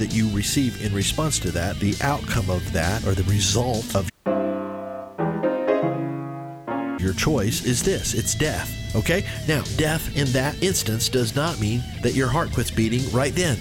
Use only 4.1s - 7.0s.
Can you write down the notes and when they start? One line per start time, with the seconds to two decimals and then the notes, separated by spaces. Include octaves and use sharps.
4.26 G2 C4 E4
5.18 E2 E3 G3 G#3 G4
5.43 C4 D#4 F4
5.67 C#4 E4 G#4 C5 D#5
5.82 C#3 E3
6.67 A#2 C#4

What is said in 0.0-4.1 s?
that you receive in response to that, the outcome of that or the result of